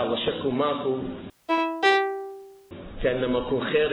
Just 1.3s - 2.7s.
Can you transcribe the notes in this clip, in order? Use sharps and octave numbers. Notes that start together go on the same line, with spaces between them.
E4
G4